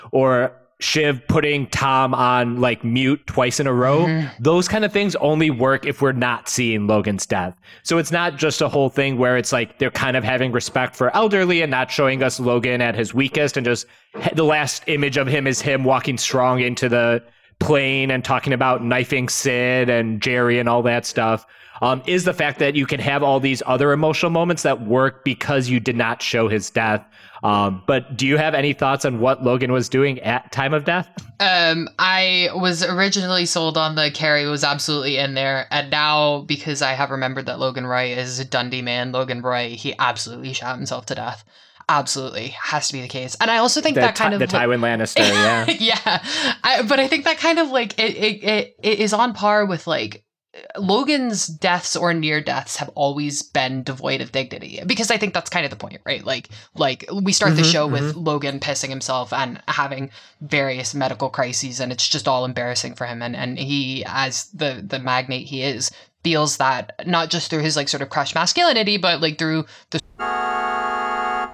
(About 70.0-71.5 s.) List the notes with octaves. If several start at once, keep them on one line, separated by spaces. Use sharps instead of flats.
A3 B3 F#4 G#4 F6